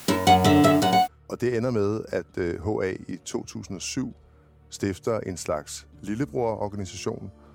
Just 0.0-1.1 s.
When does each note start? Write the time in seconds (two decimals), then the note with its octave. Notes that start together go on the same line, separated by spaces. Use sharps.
0.08 F#2 E4
0.27 F#2 F#5
0.44 D3 E5
0.64 F#2 E5
0.82 F#2 F#5
0.93 F#5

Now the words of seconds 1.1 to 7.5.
Og det ender med, at øh, HA i 2007 stifter en slags lillebror-organisation,